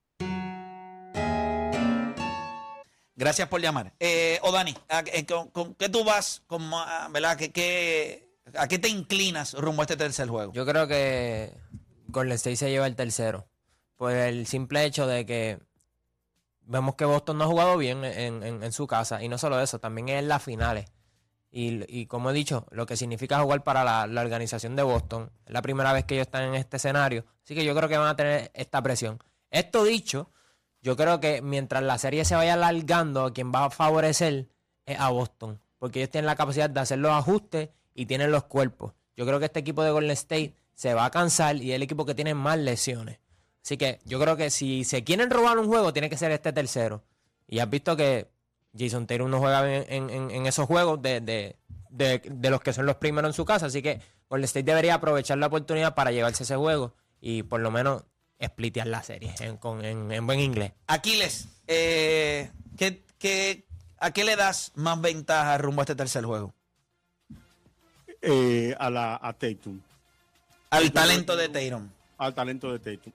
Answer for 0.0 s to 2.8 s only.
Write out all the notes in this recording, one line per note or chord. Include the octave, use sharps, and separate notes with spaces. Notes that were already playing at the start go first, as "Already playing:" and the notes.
F#3
D#2 D#3 G#4 E5
C#3 A#3 C4 D4
C#5 A5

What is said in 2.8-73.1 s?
Gracias por llamar. Eh, o Dani, ¿a, eh, con, con qué tú vas? Con, ¿verdad? ¿Qué, qué, ¿A qué te inclinas rumbo a este tercer juego? Yo creo que Golden State se lleva el tercero. Por el simple hecho de que vemos que Boston no ha jugado bien en, en- su casa. Y no solo eso, también en las finales. Y, y como he dicho, lo que significa jugar para la, la organización de Boston. Es la primera vez que ellos están en este escenario. Así que yo creo que van a tener esta presión. Esto dicho, yo creo que mientras la serie se vaya alargando, quien va a favorecer es a Boston. Porque ellos tienen la capacidad de hacer los ajustes y tienen los cuerpos. Yo creo que este equipo de Golden State se va a cansar y es el equipo que tiene más lesiones. Así que yo creo que si se quieren robar un juego, tiene que ser este tercero. Y has visto que Jason Taylor no juega bien en, en- en esos juegos de, de- de- de los que son los primeros en su casa. Así que Golden State debería aprovechar la oportunidad para llevarse ese juego y por lo menos splitear la serie en, con- en- en buen inglés. Aquiles, eh, ¿qué, qué, ¿a qué le das más ventaja rumbo a este tercer juego? eh, a la a Tatum, Al talento de Tatum. Al talento de Tatum.